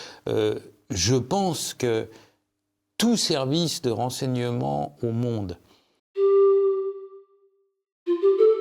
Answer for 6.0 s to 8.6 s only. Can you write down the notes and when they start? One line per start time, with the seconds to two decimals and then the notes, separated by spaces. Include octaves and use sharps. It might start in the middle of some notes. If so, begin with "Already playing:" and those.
6.16 G4
8.06 F4
8.22 G4
8.38 A4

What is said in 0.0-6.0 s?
je pense que tout service de renseignement au monde